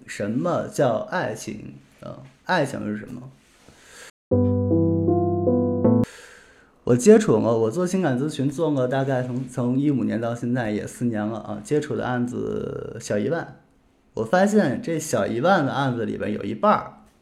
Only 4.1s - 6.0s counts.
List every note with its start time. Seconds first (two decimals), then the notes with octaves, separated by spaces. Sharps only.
4.31 G2 G3 B3
4.70 E3
5.08 F4
5.47 B3
5.84 A2 A3 B3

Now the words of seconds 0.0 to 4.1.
什么叫爱情？啊，爱情是什么？